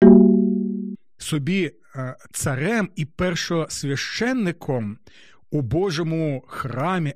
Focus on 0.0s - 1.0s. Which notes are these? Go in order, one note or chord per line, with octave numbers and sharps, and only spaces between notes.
G3 A#3 F#4 G4